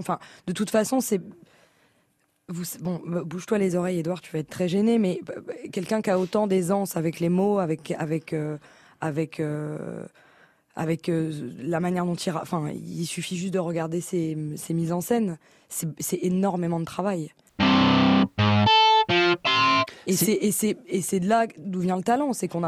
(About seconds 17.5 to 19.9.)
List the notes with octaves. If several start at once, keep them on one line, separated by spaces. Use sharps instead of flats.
G2 C3
G#2
A4
F3
E5 C6